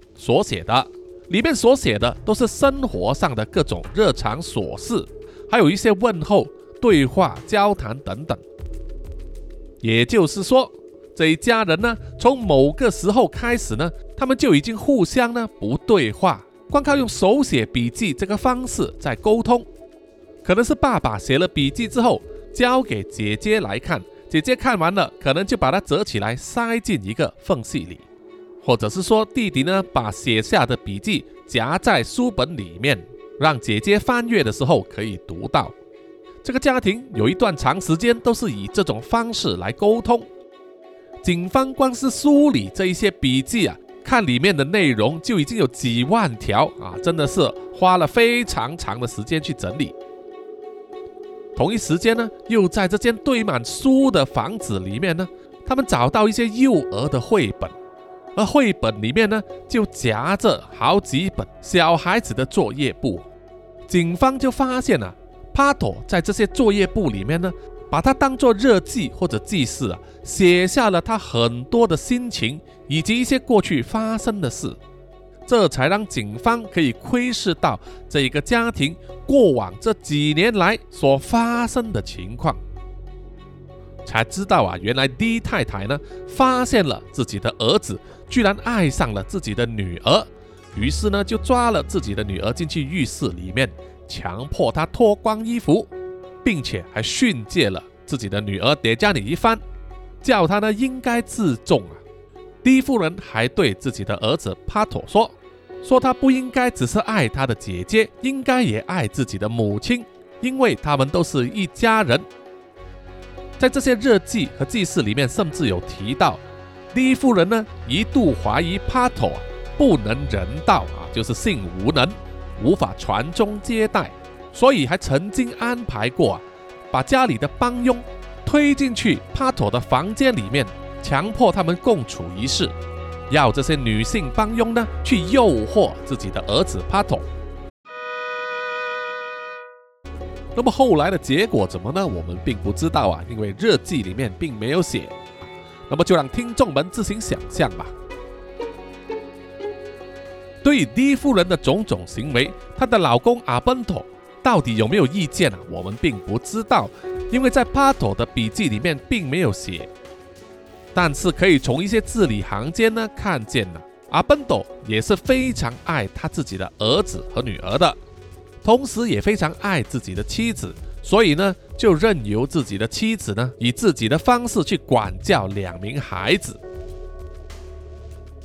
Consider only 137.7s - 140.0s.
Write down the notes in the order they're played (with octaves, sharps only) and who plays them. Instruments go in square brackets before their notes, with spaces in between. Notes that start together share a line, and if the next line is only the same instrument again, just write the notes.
[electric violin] B4 D#5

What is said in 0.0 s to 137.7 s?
所写的。里面所写的都是生活上的各种日常琐事，还有一些问候、对话、交谈等等。也就是说。这一家人呢，从某个时候开始呢，他们就已经互相呢不对话，光靠用手写笔记这个方式在沟通。可能是爸爸写了笔记之后交给姐姐来看，姐姐看完了，可能就把它折起来塞进一个缝隙里，或者是说弟弟呢把写下的笔记夹在书本里面，让姐姐翻阅的时候可以读到。这个家庭有一段长时间都是以这种方式来沟通。警方光是梳理这一些笔记啊，看里面的内容就已经有几万条啊，真的是花了非常长的时间去整理。同一时间呢，又在这间堆满书的房子里面呢，他们找到一些幼儿的绘本，而绘本里面呢，就夹着好几本小孩子的作业簿。警方就发现啊，帕托在这些作业簿里面呢。把它当做日记或者记事啊，写下了他很多的心情以及一些过去发生的事，这才让警方可以窥视到这一个家庭过往这几年来所发生的情况，才知道啊，原来 D 太太呢发现了自己的儿子居然爱上了自己的女儿，于是呢就抓了自己的女儿进去浴室里面，强迫她脱光衣服。并且还训诫了自己的女儿叠加你一番，叫她呢应该自重啊。第一夫人还对自己的儿子帕托说：“说他不应该只是爱他的姐姐，应该也爱自己的母亲，因为他们都是一家人。”在这些日记和记事里面，甚至有提到，第一夫人呢一度怀疑帕托不能人道啊，就是性无能，无法传宗接代。所以还曾经安排过，啊把家里的帮佣推进去帕托的房间里面，强迫他们共处一室，要这些女性帮佣呢去诱惑自己的儿子帕托。